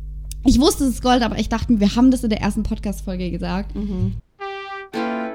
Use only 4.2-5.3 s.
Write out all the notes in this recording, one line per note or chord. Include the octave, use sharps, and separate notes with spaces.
G4
A#3 C#4 E4 F4 A4 B4 G5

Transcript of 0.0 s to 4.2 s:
Ich wusste, es ist Gold, aber ich dachte mir, wir haben das in der ersten Podcast-Folge gesagt. Mhm.